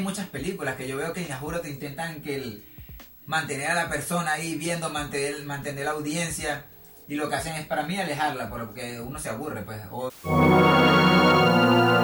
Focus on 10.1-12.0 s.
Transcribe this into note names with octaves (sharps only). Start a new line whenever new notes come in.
F2 D#3 F#3 B3 C#6
F6
A#2 F3 B3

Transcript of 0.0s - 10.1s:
hay muchas películas que yo veo que, juro, te intentan que el, mantener a la persona ahí viendo, mantener, mantener la audiencia. Y lo que hacen es para mí alejarla, porque uno se aburre, pues. O